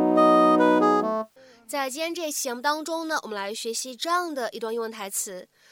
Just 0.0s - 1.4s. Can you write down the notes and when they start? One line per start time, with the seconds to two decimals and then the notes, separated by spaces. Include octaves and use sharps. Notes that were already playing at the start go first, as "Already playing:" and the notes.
Already playing: F#3 B3 D#4
0.17 D#5
0.59 B4
0.81 G#4
1.02 A3